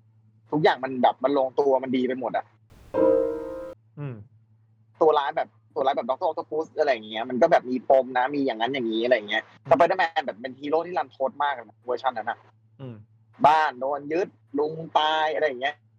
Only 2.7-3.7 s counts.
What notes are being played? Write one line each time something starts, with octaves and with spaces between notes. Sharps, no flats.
D#4 E4 A4 A#4 C5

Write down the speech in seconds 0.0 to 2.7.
ทุกอย่างมันแบบมันลงตัวมันดีไปหมดอะ